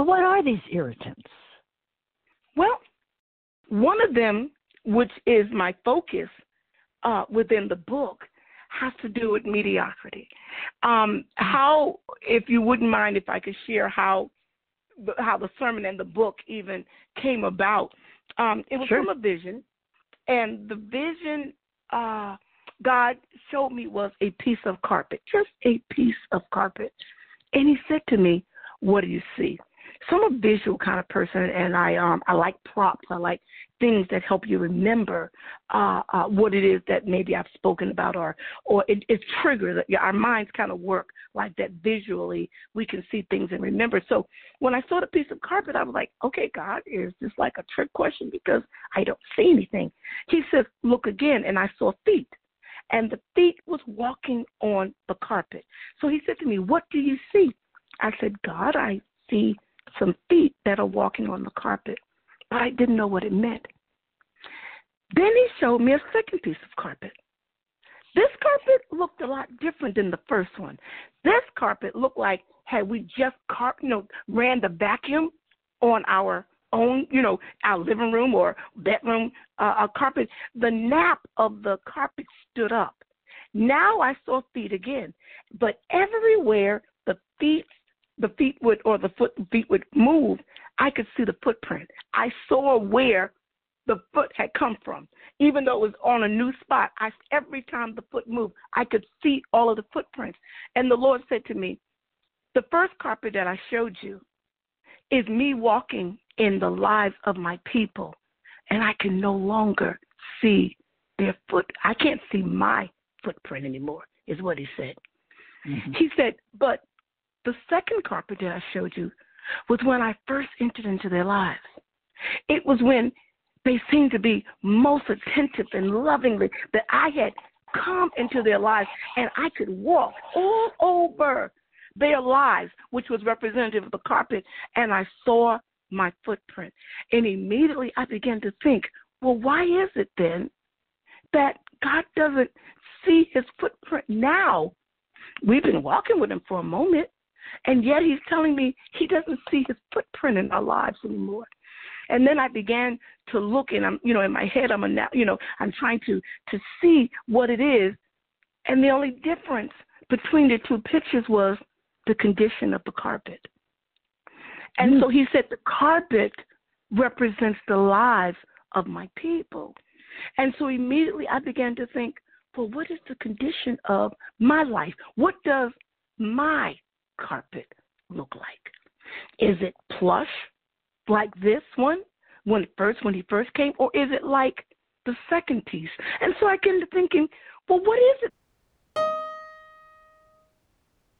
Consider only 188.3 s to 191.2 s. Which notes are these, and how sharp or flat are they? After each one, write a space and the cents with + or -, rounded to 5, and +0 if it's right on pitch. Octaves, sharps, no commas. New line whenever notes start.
D#5 +10